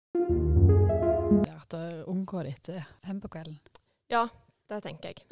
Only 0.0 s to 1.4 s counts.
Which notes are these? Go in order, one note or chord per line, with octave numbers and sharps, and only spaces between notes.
F4
D#2
F#2
G#4
E5
F4
G#3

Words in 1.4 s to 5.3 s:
der at uh, unngå det etter fem på kvelden. Ja, det tenker jeg.